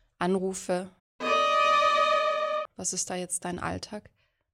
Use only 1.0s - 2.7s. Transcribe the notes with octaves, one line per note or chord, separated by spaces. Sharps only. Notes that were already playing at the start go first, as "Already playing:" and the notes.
D5 D#5